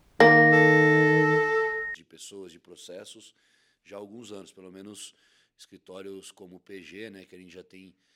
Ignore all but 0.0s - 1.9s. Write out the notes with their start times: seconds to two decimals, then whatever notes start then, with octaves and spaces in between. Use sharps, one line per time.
0.20 D#3 A#3 A#6
0.52 A4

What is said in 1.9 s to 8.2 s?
de pessoas, de processos, já há alguns anos, pelo menos escritórios como o PG, né, que a gente já tem